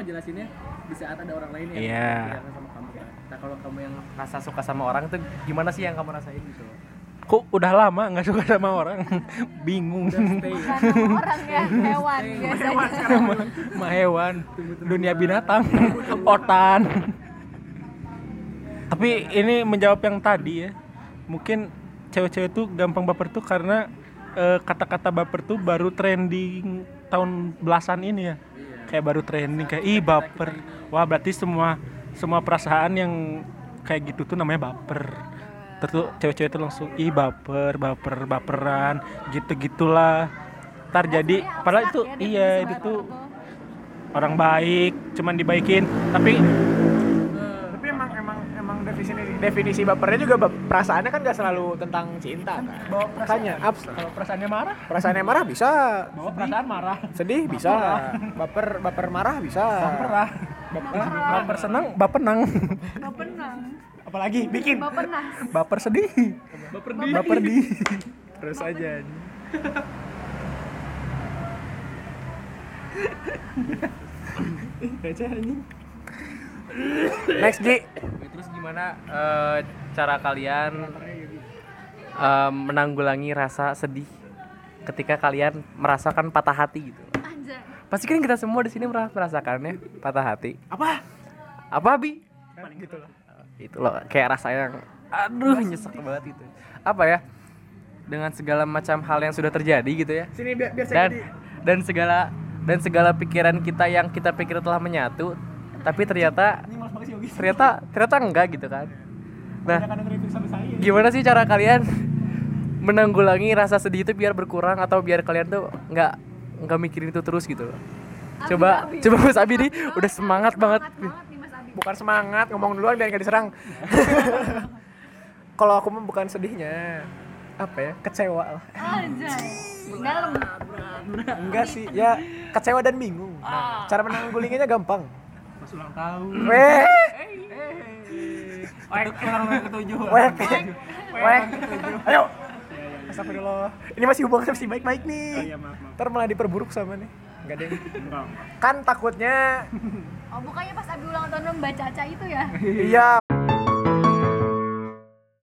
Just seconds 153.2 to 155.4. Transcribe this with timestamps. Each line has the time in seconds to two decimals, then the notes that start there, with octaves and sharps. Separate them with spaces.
153.30 C#2
153.49 A2 A5
153.67 A2 C#6
153.85 E3 B5
154.04 A3 C#6
154.22 A2
154.40 A2